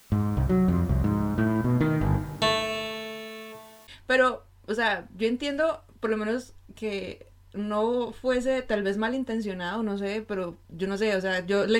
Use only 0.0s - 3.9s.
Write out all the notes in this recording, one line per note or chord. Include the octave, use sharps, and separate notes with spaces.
G#2
C2
F#3
F2
C2
G#2
A2
B2
D#3
G1
A3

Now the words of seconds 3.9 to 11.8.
Pero, o sea, yo entiendo por lo menos que no fuese tal vez malintencionado, no sé, pero yo no sé, o sea, yo le